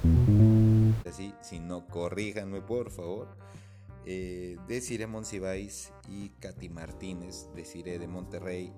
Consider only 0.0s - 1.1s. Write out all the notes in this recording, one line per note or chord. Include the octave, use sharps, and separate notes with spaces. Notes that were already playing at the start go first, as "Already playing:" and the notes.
E2
B2
G#2
A2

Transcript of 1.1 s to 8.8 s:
así. Si no, corríjanme por favor. Eh, Desiree Monsiváis y Katy Martínez, Desiree de Monterrey